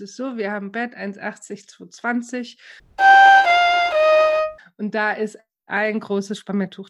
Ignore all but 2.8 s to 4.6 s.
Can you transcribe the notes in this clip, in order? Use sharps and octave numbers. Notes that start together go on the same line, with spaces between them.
G5
F5
D#5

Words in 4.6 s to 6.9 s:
und da ist ein großes Spammertuch